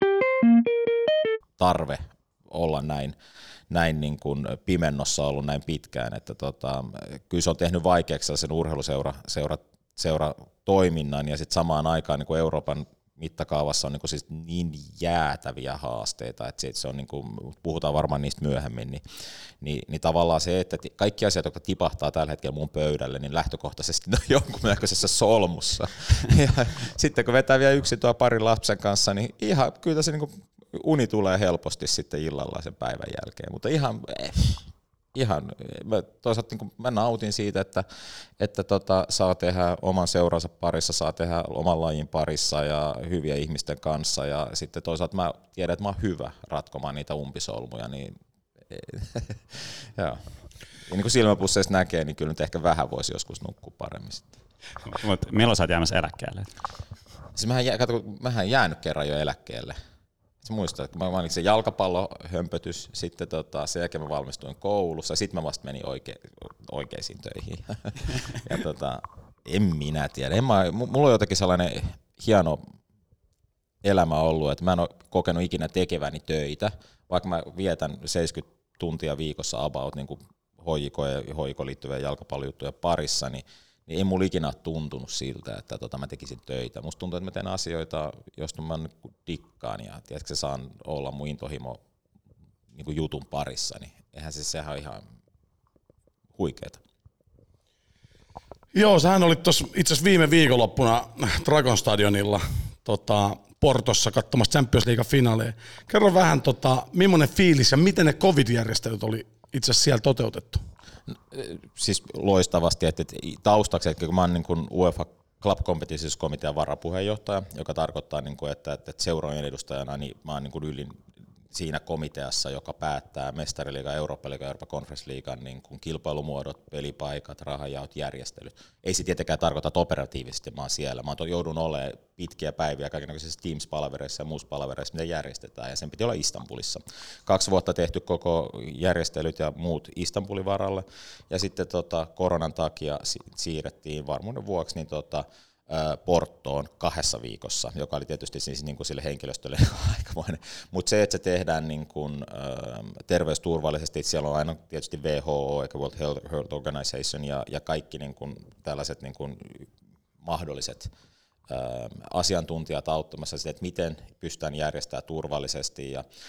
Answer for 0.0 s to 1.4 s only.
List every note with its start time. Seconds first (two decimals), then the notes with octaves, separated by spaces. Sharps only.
0.02 G4
0.21 C5
0.43 A#3
0.66 A#4
0.87 A#4
1.08 D#5
1.25 A4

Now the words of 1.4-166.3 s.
tarve olla näin, näin niin kuin pimennossa ollut näin pitkään, että tota, kyllä se on tehnyt vaikeaksi sen urheiluseura seura, seura toiminnan ja sitten samaan aikaan niin kuin Euroopan mittakaavassa on niin, siis niin jäätäviä haasteita, että se, että se on niin kuin, puhutaan varmaan niistä myöhemmin, niin, niin, niin tavallaan se, että kaikki asiat, jotka tipahtaa tällä hetkellä mun pöydälle, niin lähtökohtaisesti ne on jonkunnäköisessä solmussa. Ja sitten kun vetää vielä yksin tuo parin lapsen kanssa, niin ihan kyllä se niin kuin uni tulee helposti sitten illalla sen päivän jälkeen, mutta ihan eh, ihan, mä, toisaalta niin mä nautin siitä, että, että tota, saa tehdä oman seuransa parissa, saa tehdä oman lajin parissa ja hyviä ihmisten kanssa ja sitten toisaalta mä tiedän, että mä oon hyvä ratkomaan niitä umpisolmuja, niin joo. Ja niin kuin silmäpusseista näkee, niin kyllä nyt ehkä vähän voisi joskus nukkua paremmin sitten. Mutta milloin sä oot jäämässä eläkkeelle? Siis mähän, jää, kato, mähän jäänyt kerran jo eläkkeelle. Sä muistat, että mä se jalkapallohömpötys, sitten tota, sen jälkeen mä valmistuin koulussa, ja sitten mä vasta menin oike, oikeisiin töihin. ja tota, en minä tiedä. En mä, mulla on jotenkin sellainen hieno elämä ollut, että mä en ole kokenut ikinä tekeväni töitä, vaikka mä vietän 70 tuntia viikossa about niin hoiko ja hoiko liittyviä jalkapallojuttuja parissa, niin niin ei mulla ikinä tuntunut siltä, että tota, mä tekisin töitä. Musta tuntuu, että mä teen asioita, joista mä dikkaan ja tiedätkö, saan olla mun intohimo niin jutun parissa, niin eihän se sehän on ihan huikeeta. Joo, sähän oli tuossa itse asiassa viime viikonloppuna Dragon Stadionilla tota, Portossa katsomassa Champions League finaaleja. Kerro vähän, tota, millainen fiilis ja miten ne covid-järjestelyt oli itse asiassa siellä toteutettu? Siis loistavasti, että, taustaksi, että kun mä oon niin kuin UEFA Club Competitions komitean varapuheenjohtaja, joka tarkoittaa, niin kuin, että, että seurojen edustajana niin mä oon niin kuin ylin siinä komiteassa, joka päättää mestariliiga, Eurooppa-liiga, Euroopan konferenssiliigan niin kuin kilpailumuodot, pelipaikat, rahajaot, järjestelyt. Ei se tietenkään tarkoita, että operatiivisesti mä oon siellä. Mä joudun olemaan pitkiä päiviä kaikenlaisissa Teams-palavereissa ja muissa palavereissa, mitä järjestetään, ja sen piti olla Istanbulissa. Kaksi vuotta tehty koko järjestelyt ja muut Istanbulin varalle, ja sitten tota, koronan takia siirrettiin varmuuden vuoksi niin tota, Porttoon kahdessa viikossa, joka oli tietysti siis niin kuin sille henkilöstölle aikamoinen. Mutta se, että se tehdään niin kuin, terveysturvallisesti, siellä on aina tietysti WHO eikä World Health Organization ja, ja kaikki niin kuin tällaiset niin kuin mahdolliset asiantuntijat auttamassa sitä, että miten pystytään järjestämään turvallisesti ja,